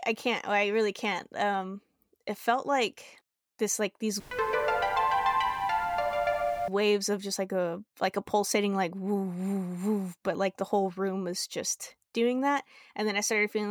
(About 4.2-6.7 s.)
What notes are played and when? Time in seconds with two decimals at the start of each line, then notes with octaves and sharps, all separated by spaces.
4.31 B4
4.39 A4 C5
4.53 B4 D5
4.68 F5 A5
4.82 G5 B5
4.96 A5 C6
5.11 G5 B5
5.26 A5 C6
5.40 G5 B5
5.69 F5 A5
5.98 D5 F5
6.13 D5 F5
6.27 D5 F5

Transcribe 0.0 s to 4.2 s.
i can't i really can't. Um it felt like this like these